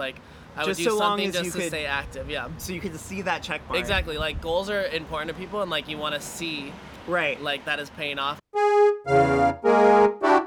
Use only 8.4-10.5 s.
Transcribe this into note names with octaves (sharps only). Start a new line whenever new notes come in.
G#4
E2 C#3 F5
G#3 A#3 G#4 A#4
D4 E4 F#4 G4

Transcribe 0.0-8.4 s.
Like I Just would do so something just to could- stay active. Yeah. So you can see that check mark. Exactly. Like goals are important to people, and like you want to see Right. like that is paying off.